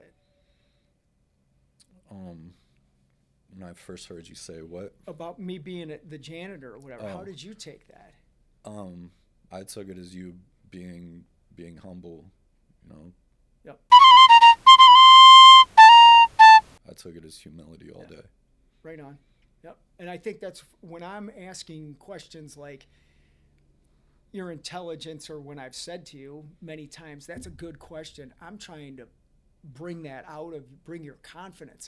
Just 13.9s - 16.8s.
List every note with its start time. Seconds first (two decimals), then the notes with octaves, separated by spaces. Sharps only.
13.92 B5
14.00 C#6
14.04 C6
14.11 B5
14.17 C6
14.29 A#5
14.41 A#5
14.67 C6
14.79 C6
14.87 B5
14.95 C6
15.78 A5
15.89 A#5
16.39 A5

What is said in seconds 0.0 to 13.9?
it? Um, when I first heard you say what about me being the janitor or whatever, oh. how did you take that? Um, I took it as you being being humble, you know. Yep.